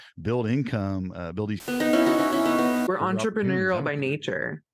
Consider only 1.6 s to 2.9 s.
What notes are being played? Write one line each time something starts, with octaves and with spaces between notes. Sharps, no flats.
B3
B3 D#4
C#4 E4
D#4 F#4
C#4 E4
C#4 E4
B3 D#4
B3